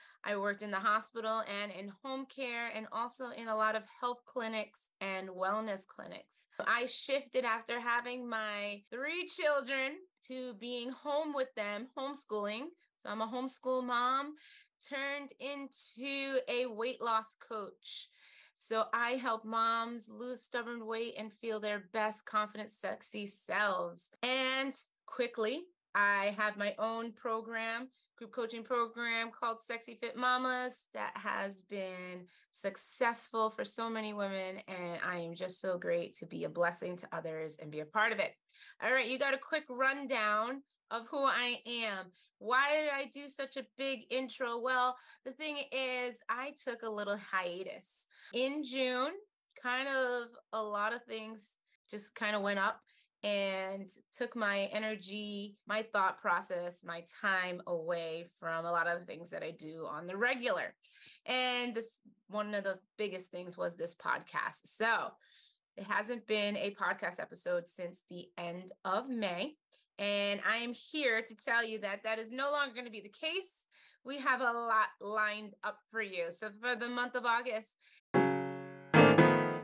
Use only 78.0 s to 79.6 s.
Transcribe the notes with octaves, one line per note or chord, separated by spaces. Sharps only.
C#3 F#3
D#3 E3 A3 A#3 C4 D4
D#3 F3 A3 B3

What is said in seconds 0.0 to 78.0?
I worked in the hospital and in home care, and also in a lot of health clinics and wellness clinics. I shifted after having my three children to being home with them, homeschooling. So I'm a homeschool mom turned into a weight loss coach. So I help moms lose stubborn weight and feel their best, confident, sexy selves. And quickly, I have my own program, group coaching program called Sexy Fit Mamas that has been successful for so many women. And I am just so great to be a blessing to others and be a part of it. All right, you got a quick rundown of who I am. Why did I do such a big intro? Well, the thing is, I took a little hiatus in June, kind of a lot of things just kind of went up and took my energy, my thought process, my time away from a lot of the things that I do on the regular. And the, one of the biggest things was this podcast. So, it hasn't been a podcast episode since the end of May. And I am here to tell you that that is no longer going to be the case. We have a lot lined up for you. So, for the month of August,